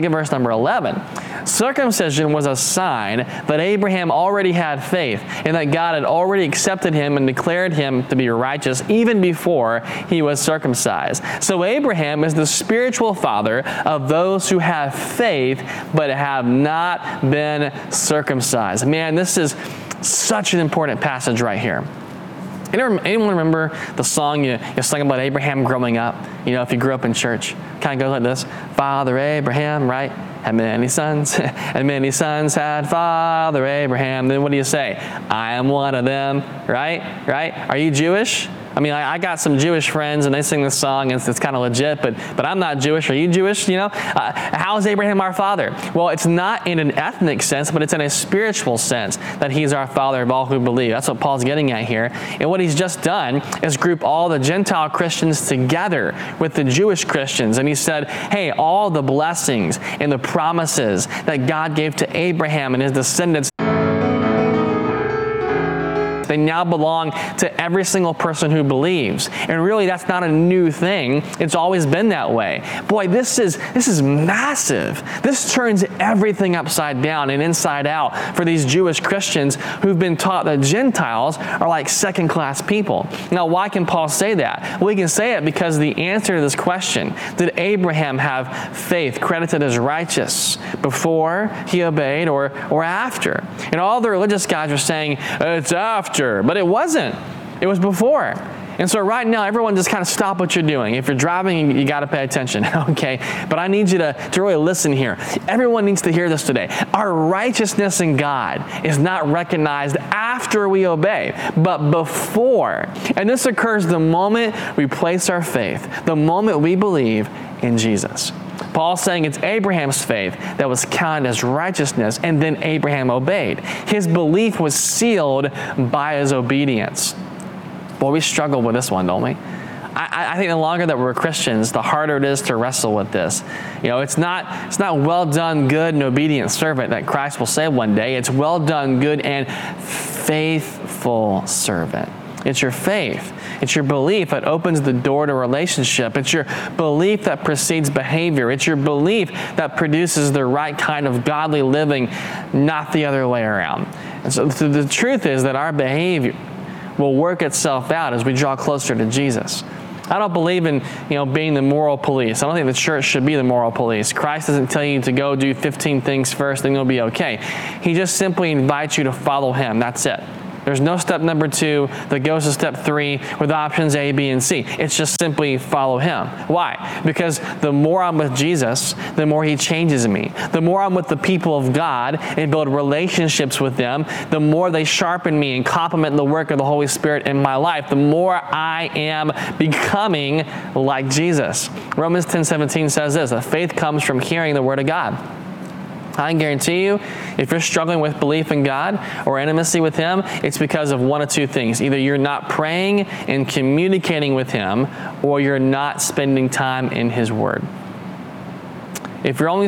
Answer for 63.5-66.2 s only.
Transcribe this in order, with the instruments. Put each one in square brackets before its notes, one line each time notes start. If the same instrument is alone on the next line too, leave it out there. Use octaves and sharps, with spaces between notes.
[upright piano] G#1 F#2 C#3 E3 A3
C#4
B3
B1 A2 E3 A3
B3
D#4
G#4
C#2 B2 A4
G#4
A4
F#4
C#2 C#3 E3 G#4
F#4
E4
G#4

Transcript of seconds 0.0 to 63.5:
at verse number 11. Circumcision was a sign that Abraham already had faith and that God had already accepted him and declared him to be righteous even before he was circumcised. So Abraham is the spiritual father of those who have faith but have not been circumcised. Man, this is such an important passage right here. Anyone remember the song you, you sang about Abraham growing up? You know, if you grew up in church, kind of goes like this Father Abraham, right? Had many sons, and many sons had Father Abraham. Then what do you say? I am one of them, right? Right? Are you Jewish? I mean, I, I, got some Jewish friends and they sing this song and it's, it's kind of legit, but, but I'm not Jewish. Are you Jewish? You know, uh, how is Abraham our father? Well, it's not in an ethnic sense, but it's in a spiritual sense that he's our father of all who believe. That's what Paul's getting at here. And what he's just done is group all the Gentile Christians together with the Jewish Christians. And he said, hey, all the blessings and the promises that God gave to Abraham and his descendants,